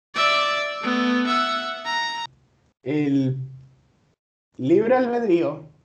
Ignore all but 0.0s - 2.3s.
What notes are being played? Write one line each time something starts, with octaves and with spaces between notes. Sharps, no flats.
D5 E5
A3 B3
E5 F#5
A#5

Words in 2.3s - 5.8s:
el libre albedrío